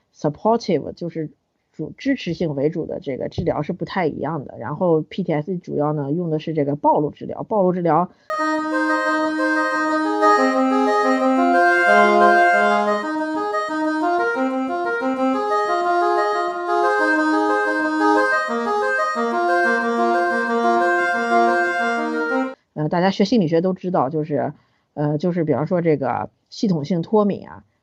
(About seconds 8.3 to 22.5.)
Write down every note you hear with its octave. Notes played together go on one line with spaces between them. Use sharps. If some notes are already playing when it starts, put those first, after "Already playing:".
Already playing: D#5
D#4
D#4
C5
D#5
D#4
D#4
C5
D#5
D#4
D#4
G#4
D#5
C4
C4
G#4
D#5
C4
C4
F4
C5
F5
G#3
F4
C5
F5
G#3
G#4
D#5
D#4
D#4
G#4
D#5
D#4
D#4
F4
A#4
C4
C4
F4
A#4
C4
C4
G#4
D#5
F4
F4
G#4
D#5
F4
F4
G#4
C5
D#4
D#4
G#4
C5
D#4
D#4
G#4
C5
D#5
A#3
G#4
C5
D#5
A#3
F4
C5
A#3
A#3
F4
C5
A#3
A#3
F4
C5
F5
A#3
F4
C5
F5
A#3
D#4
A#4
C4